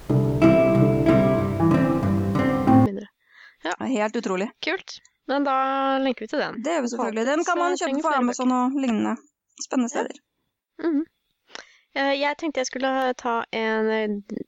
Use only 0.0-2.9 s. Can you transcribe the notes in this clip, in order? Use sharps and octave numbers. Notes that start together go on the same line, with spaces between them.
C2 D3
C3 E3 G3 E4
D3
C2
D3
C3 G3 E4
G2
E3
D3 C4
G2
D3 C4
A2 C4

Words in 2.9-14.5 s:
mindre. Er Helt utrolig. Kult. Men da lenker vi til den. Det gjør vi selvfølgelig. Den kan man kjøpe på Amazon og lignende spennende steder. Ja. Mm -hmm. Jeg tenkte jeg skulle ta en eh,